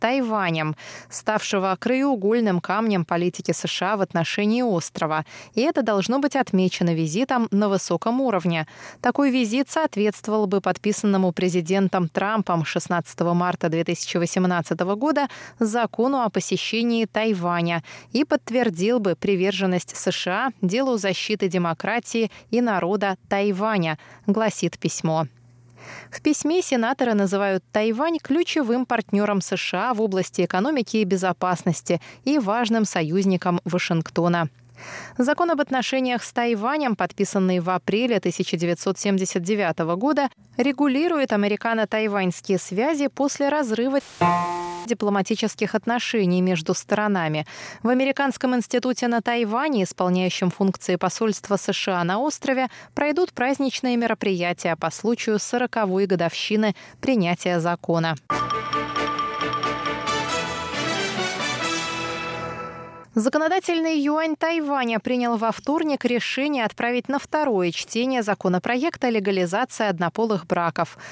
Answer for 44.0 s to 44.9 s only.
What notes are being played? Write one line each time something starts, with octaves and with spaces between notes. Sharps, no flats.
F3